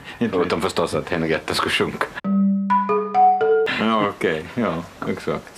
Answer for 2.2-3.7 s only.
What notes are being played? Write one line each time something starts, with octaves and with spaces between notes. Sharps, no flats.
G3
B5
G#4
F#5
A4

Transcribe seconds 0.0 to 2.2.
Utom förstås att Henrietta skulle sjunka.